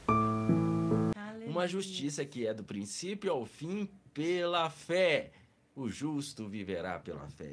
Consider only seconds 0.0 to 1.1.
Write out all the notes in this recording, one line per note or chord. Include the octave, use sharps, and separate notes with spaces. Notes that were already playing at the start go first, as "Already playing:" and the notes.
A2 D6
E3
A2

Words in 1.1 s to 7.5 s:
Aleluia. Uma justiça que é do princípio ao fim pela fé. O justo viverá pela fé.